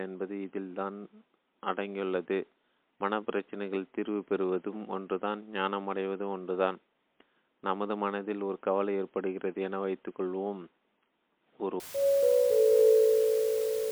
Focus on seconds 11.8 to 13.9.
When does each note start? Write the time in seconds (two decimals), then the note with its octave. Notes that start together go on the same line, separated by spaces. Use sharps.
11.94 C#5
12.23 B4
12.50 A4
12.72 B4
12.79 A4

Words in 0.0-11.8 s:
என்பது இதில் தான் அடங்கியுள்ளது. மன பிரச்சனைகள் தீர்வு பெறுவதும் ஒன்றுதான் ஞானம் அடைவதும் ஒன்றுதான். நமது மனதில் ஒரு கவலை ஏற்படுகிறது என வைத்துக்கொள்வோம். ஒரு